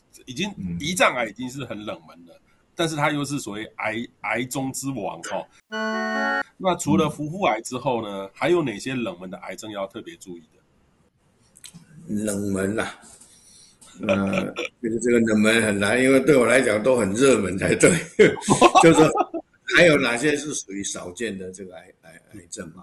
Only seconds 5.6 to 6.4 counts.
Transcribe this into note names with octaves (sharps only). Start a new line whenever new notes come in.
A3 F#6
F#4
C#4